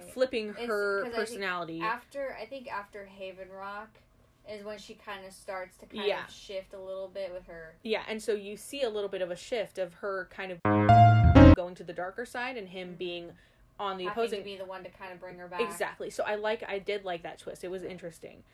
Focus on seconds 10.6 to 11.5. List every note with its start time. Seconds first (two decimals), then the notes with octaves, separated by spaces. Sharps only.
10.65 G#2
10.89 A2 F5
11.24 E2 C3
11.35 F1 F2 B2 C4 C#4 D#4